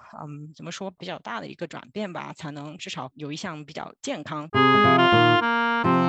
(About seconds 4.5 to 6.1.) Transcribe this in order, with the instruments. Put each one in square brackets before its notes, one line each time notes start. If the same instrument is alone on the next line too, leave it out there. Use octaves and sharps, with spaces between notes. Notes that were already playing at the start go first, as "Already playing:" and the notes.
[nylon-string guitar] C3 [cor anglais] G#4
[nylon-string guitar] G#3
C3 F3
[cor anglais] F4
[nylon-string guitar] A#2 D#3
[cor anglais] A#3
[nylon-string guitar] C3 F3 [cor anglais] C4